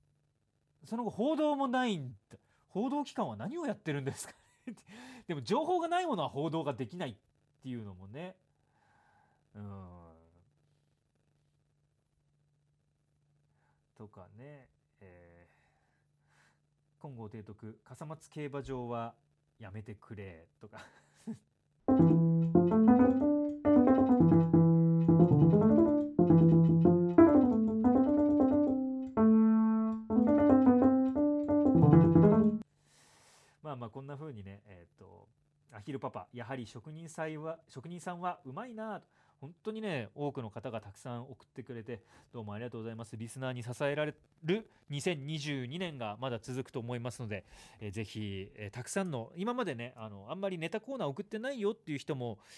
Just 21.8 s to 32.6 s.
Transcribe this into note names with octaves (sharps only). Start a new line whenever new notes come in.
C4
E3
E3
F3
A3
B3
B3
C4
D4
D4
B3
C4
C4
B3
E3
E3
E3
E3
F3
D3
E3
G#3
A3
D4
E4
D4
F3
E3
E3
E3
E3
F3
E4
D4
C4
B3
A3
A3
B3
C4
D4
D4
D4
C4
D4
C4
A3
A3
B3
D4
D4
C4
B3
C4
D4
D4
C4
E3
D3
E3
E3
E3
G#3
A3
G#3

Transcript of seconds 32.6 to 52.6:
まあまあこんな風にねえっ、ー、とアヒルパパやはり職人さんは職人さんはうまいな。本当にね多くの方がたくさん送ってくれてどうもありがとうございます。リスナーに支えられる2022年がまだ続くと思いますので、えー、ぜひ、えー、たくさんの今までねあのあんまりネタコーナー送ってないよっていう人も、